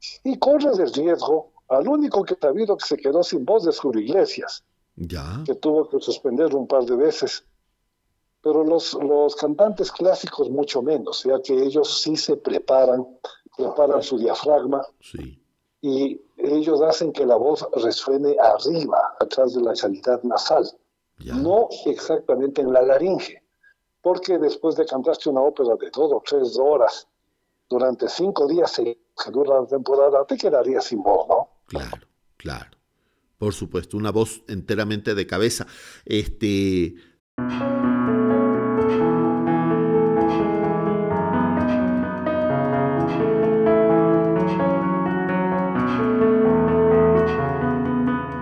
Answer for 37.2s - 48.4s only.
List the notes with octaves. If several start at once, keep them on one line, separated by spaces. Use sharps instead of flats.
B2
C#4
B2
A3
C#4
B2
A4
E3
E3
E3
A3
A4
E3
G#3
E3
G#3
F#2
B3
D#4
F#3
B3
D#4
C#3
C#3
E3
A3
A3
E4
E3
E3
F#3
C#4
F#3
F#4
F#3
C#4
B2
A3
A3
E2
A3
E2
F#4
C#3
B3
B3
B3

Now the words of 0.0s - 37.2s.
Y corres el riesgo. Al único que habido que se quedó sin voz de Julio Iglesias, Ya. que tuvo que suspender un par de veces. Pero los, los cantantes clásicos mucho menos, ya que ellos sí se preparan, preparan su diafragma, Sí. Y ellos hacen que la voz resuene arriba, atrás de la cavidad nasal, no exactamente en la laringe, porque después de cantarte una ópera de dos o tres horas durante cinco días que dura la temporada, te quedarías sin voz, ¿no? Claro, claro. Por supuesto, una voz enteramente de cabeza. Este,